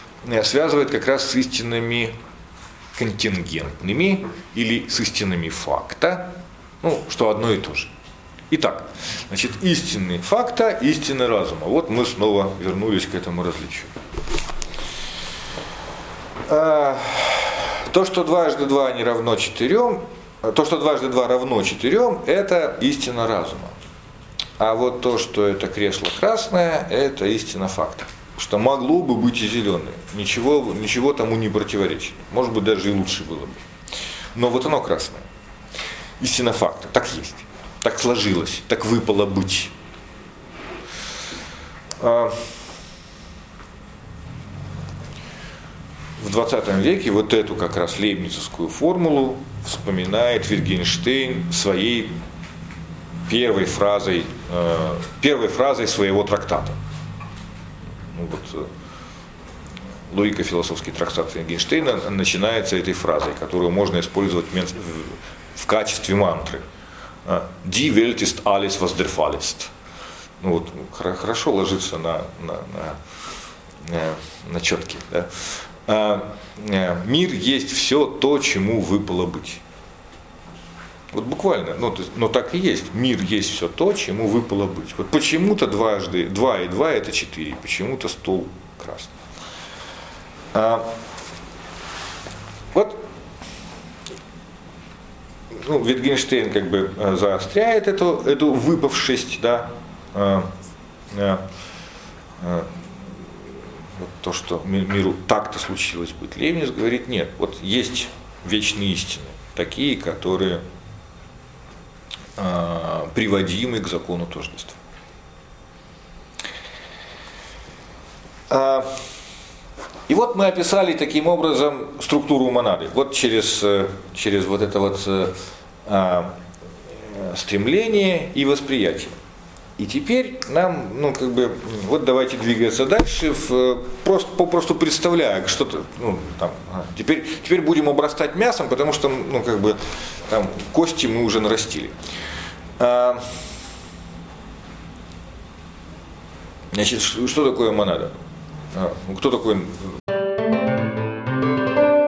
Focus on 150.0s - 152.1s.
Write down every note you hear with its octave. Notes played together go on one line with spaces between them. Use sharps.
G3
A3
C4
C3
A2
A2
C3
D3
G3
C4
D4